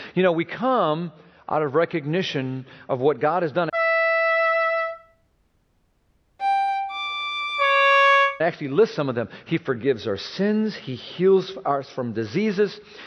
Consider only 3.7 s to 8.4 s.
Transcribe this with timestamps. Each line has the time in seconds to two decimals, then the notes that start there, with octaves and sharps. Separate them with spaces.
3.74 E5
6.40 G5
6.91 D6
7.61 C#5